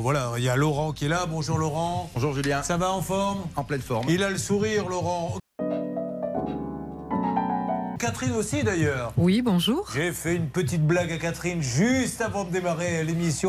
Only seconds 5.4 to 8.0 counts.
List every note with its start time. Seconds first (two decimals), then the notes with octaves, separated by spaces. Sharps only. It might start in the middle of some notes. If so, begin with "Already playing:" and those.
5.59 D3 F#3 B3 D#5
5.71 D5 E5
5.96 D5 E5
6.09 D#5
6.22 D5 E5
6.34 D2 C#3 E3 G3 C4 E5 F#5
7.10 B2 F#3 A3 C#4 A5 B5
7.24 G#5 A#5
7.36 G5 A5
7.49 F#5 G#5
7.68 E5 F#5